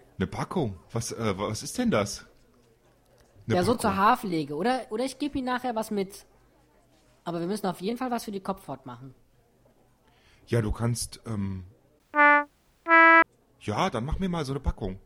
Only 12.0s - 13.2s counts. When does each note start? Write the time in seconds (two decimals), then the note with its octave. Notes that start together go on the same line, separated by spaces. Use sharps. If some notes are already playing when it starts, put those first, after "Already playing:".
12.16 D4
12.89 E4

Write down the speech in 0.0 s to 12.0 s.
Eine Packung. Was, äh, was ist denn das? Eine ja, so Packung. zur Haarpflege oder oder ich gebe Ihnen nachher was mit. Aber wir müssen auf jeden Fall was für die Kopfhaut machen. Ja, du kannst, ähm,